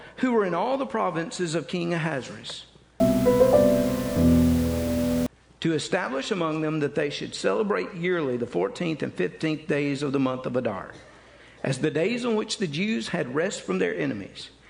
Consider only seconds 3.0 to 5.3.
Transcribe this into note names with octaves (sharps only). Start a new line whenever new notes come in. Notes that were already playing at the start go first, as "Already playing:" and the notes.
Already playing: C2 B2 E5
B4
C5
C2 B2 D5
E2 B2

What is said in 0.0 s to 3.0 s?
who were in all the provinces of King Ahasuerus